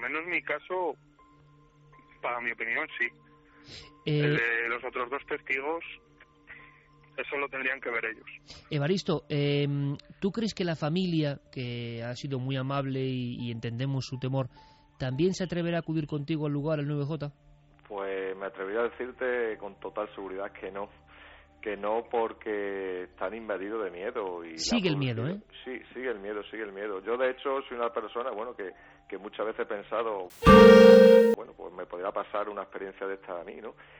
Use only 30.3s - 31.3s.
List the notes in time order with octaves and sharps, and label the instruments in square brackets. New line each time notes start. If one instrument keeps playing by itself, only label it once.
[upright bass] G3 [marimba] A3 A4 D6 [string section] A#4 [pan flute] C5